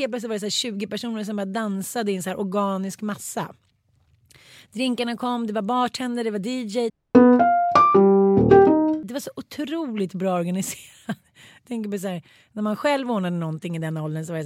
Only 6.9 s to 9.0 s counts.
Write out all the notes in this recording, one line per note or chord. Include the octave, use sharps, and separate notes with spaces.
B3
F5
D6
G3
D#1
G4
D#4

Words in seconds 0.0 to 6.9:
Helt plötsligt var det så här 20 personer som bara dansade i en så här organisk massa. Drinkarna kom, det var bartender, det var DJ.